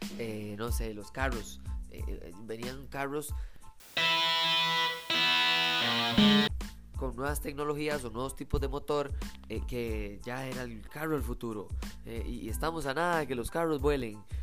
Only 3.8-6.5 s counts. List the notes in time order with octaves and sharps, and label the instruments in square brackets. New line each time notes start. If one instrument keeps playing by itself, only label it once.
[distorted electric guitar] B4 E5
B3 E4
A#2
[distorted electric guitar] D3 [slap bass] G#3